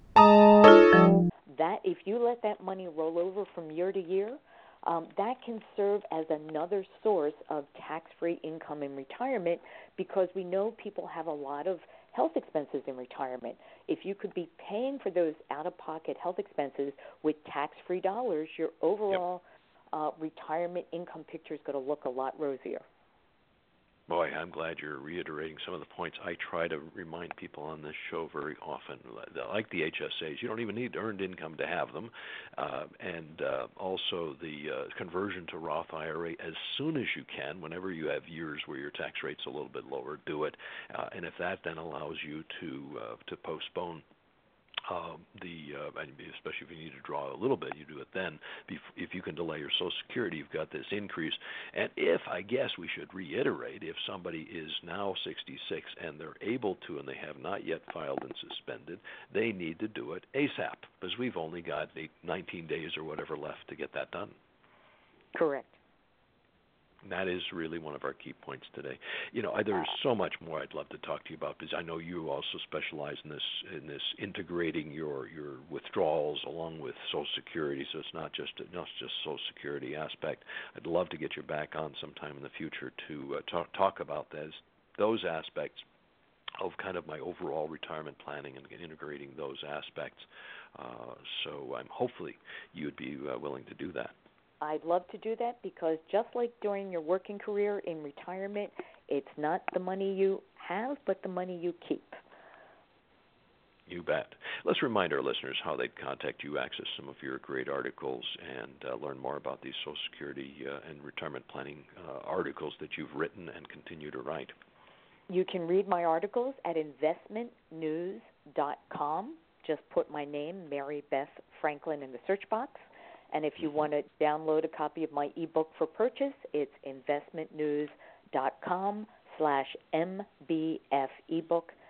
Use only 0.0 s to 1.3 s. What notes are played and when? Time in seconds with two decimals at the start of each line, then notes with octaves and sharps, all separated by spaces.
0.16 G#3 A5 A#5 D#6
0.64 D#4 F4 A4 C#5 D#5
0.93 F3 G3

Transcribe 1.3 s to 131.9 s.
That if you let that money roll over from year to year, um, that can serve as another source of tax free income in retirement because we know people have a lot of health expenses in retirement. If you could be paying for those out of pocket health expenses with tax free dollars, your overall uh, retirement income picture is going to look a lot rosier. Boy, I'm glad you're reiterating some of the points I try to remind people on this show very often. Like the HSAs, you don't even need earned income to have them, uh, and uh, also the uh, conversion to Roth IRA as soon as you can. Whenever you have years where your tax rate's a little bit lower, do it. Uh, and if that then allows you to uh, to postpone um, the uh, especially if you need to draw a little bit, you do it then. If you can delay your Social Security, you've got this increase. And if I guess we should reiterate, if somebody is now 66 and they're able to, and they have not yet filed and suspended, they need to do it ASAP because we've only got eight, 19 days or whatever left to get that done. Correct. That is really one of our key points today. You know, there's so much more I'd love to talk to you about because I know you also specialize in this in this integrating your your withdrawals along with Social Security. So it's not just not just Social Security aspect. I'd love to get you back on sometime in the future to uh, talk talk about those those aspects of kind of my overall retirement planning and integrating those aspects. Uh, so I'm hopefully you'd be uh, willing to do that. I'd love to do that because just like during your working career in retirement, it's not the money you have, but the money you keep. You bet. Let's remind our listeners how they'd contact you, access some of your great articles, and uh, learn more about these Social Security uh, and retirement planning uh, articles that you've written and continue to write. You can read my articles at investmentnews.com. Just put my name, Mary Beth Franklin, in the search box and if you want to download a copy of my ebook for purchase, it's investmentnews.com slash MBF ebook.